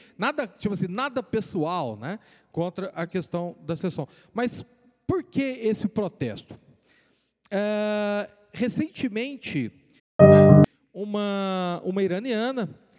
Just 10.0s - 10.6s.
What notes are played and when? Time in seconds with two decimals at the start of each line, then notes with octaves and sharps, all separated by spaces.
10.19 G2 D3 G3 D#5
10.49 D3 G3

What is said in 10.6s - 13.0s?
uma, uma iraniana,